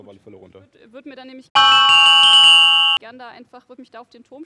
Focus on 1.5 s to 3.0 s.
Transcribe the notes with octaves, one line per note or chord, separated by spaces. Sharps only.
G#5 C#6 E6 G6 F#7
E7
F7
F#7
G7
F#7
F7
F#7